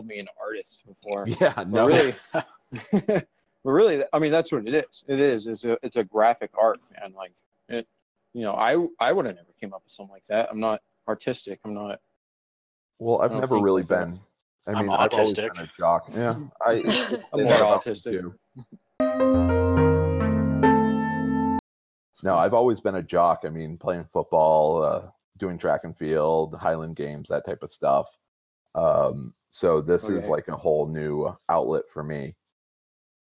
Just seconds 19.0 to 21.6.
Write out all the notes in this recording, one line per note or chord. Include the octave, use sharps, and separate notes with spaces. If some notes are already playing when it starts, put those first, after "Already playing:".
Already playing: C4 D#5
C5
F2
A#4
D#3 A#4
A3
C4 A4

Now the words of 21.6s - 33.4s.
No, I've always been a jock. I mean, playing football, uh, doing track and field, Highland games, that type of stuff. Um, so this is like a whole new outlet for me.